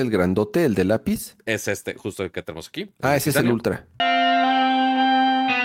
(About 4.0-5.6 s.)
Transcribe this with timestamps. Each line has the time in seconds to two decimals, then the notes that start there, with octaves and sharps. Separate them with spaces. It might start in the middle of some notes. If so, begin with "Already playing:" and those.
Already playing: C4 F5
4.44 G5
4.97 G5
5.49 B3